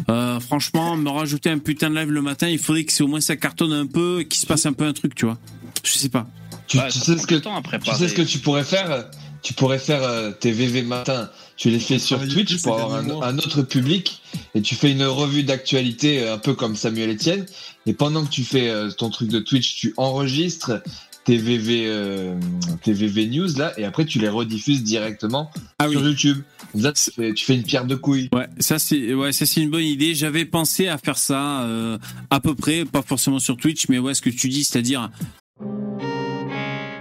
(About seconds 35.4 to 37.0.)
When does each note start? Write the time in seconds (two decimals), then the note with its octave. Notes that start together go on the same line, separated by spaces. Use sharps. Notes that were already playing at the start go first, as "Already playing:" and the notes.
35.59 C#2 C3 G3 G#3
36.00 C#3 A#4
36.49 G#3 C#4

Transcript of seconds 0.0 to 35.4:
Franchement, me rajouter un putain de live le matin, il faudrait que c'est au moins ça cartonne un peu, qu'il se passe un peu un truc, tu vois. Je sais pas. Tu, Ouais, tu ça sais ce que du temps à tu préparer. sais ce que tu pourrais faire Tu pourrais faire euh, tes VV Matin. Tu les fais sur travailler Twitch pour avoir derniers un, autre public et tu fais une revue d'actualité euh, un peu comme Samuel Etienne. Et pendant que tu fais euh, ton truc de Twitch, tu enregistres tes VV, euh, news là et après tu les rediffuses directement Ah oui. sur YouTube. Ça, tu fais, tu fais une pierre de couille. Ouais, ça c'est ouais, ça c'est une bonne idée. J'avais pensé à faire ça euh, à peu près, pas forcément sur Twitch, mais ouais, ce que tu dis, c'est-à-dire